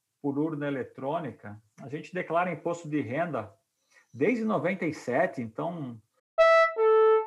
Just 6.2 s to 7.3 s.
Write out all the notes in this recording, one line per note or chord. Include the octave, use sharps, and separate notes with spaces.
E5
A4